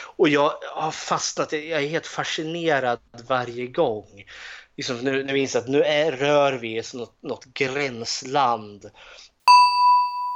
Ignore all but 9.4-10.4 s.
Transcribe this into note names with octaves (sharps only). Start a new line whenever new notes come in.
B5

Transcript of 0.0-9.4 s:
Och jag har fastnat, jag är helt fascinerad varje gång. Liksom, nu, nu inser att nu är, rör vi oss något, något gränsland